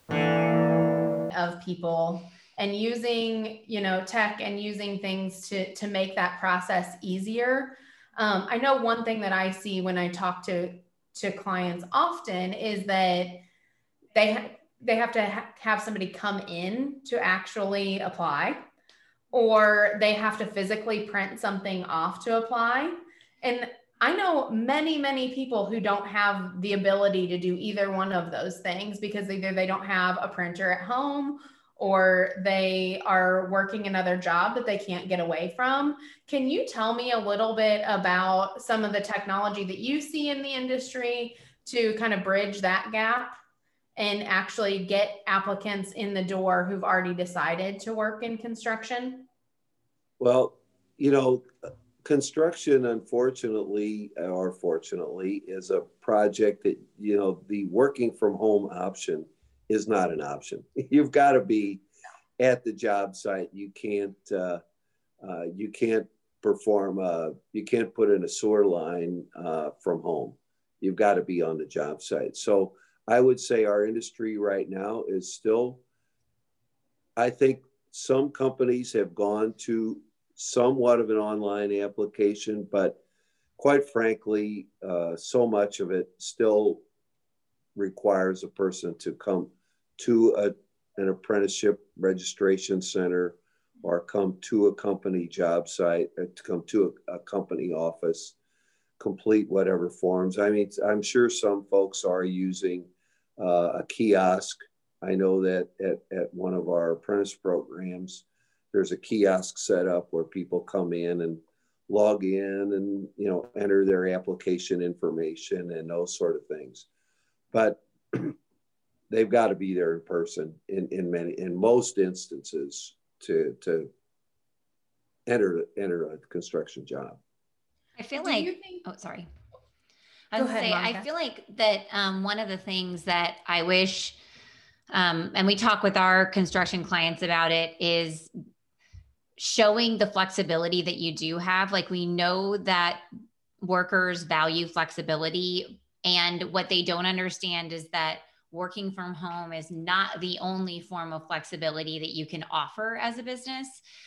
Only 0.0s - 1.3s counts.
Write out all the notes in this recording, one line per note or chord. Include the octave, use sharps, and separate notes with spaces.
D3 E3 A#3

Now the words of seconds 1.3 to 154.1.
of people and using, you know, tech and using things to to make that process easier. Um, I know one thing that I see when I talk to to clients often is that they ha- they have to ha- have somebody come in to actually apply or they have to physically print something off to apply. And I know many, many people who don't have the ability to do either one of those things because either they don't have a printer at home or they are working another job that they can't get away from. Can you tell me a little bit about some of the technology that you see in the industry to kind of bridge that gap and actually get applicants in the door who've already decided to work in construction? Well, you know, construction, unfortunately or fortunately, is a project that, you know, the working from home option is not an option. You've got to be at the job site. You can't, uh, uh, you can't perform, a, you can't put in a sewer line uh, from home. You've got to be on the job site. So I would say our industry right now is still, I think some companies have gone to somewhat of an online application, but quite frankly, uh, so much of it still requires a person to come to a, an apprenticeship registration center or come to a company job site or to come to a, a company office complete whatever forms. I mean i'm sure some folks are using uh, a kiosk. I know that at, at one of our apprentice programs there's a kiosk set up where people come in and log in and you know enter their application information and those sort of things. But they've got to be there in person in, in many in most instances to to enter enter a construction job. I feel Do like think- oh sorry i was say Monica. i feel like that um, one of the things that i wish um, and we talk with our construction clients about it is showing the flexibility that you do have like we know that workers value flexibility And what they don't understand is that working from home is not the only form of flexibility that you can offer as a business.